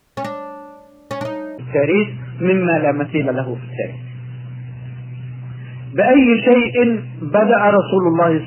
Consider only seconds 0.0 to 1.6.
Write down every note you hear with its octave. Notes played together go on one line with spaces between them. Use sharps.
C#4
D4
C#4
D4
D#4